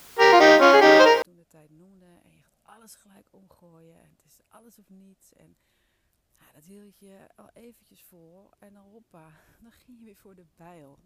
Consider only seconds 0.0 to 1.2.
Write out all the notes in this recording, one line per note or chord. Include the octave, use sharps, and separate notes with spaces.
G4 A#4
F4
D#4 G4
C#4 F4
G#4
D#4 G4
C5
A#4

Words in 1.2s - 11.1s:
toen de tijd noemde. En je gaat alles gelijk omgooien. En het is alles of niets. En dat hield je al eventjes voor. En dan hoppa, dan ging je weer voor de bijl.